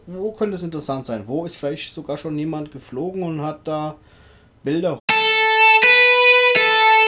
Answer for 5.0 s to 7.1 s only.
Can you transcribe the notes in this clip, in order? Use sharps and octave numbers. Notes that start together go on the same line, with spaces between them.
A4
B4
A4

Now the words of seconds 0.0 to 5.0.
wo könnte es interessant sein? Wo ist vielleicht sogar schon jemand geflogen und hat da Bilder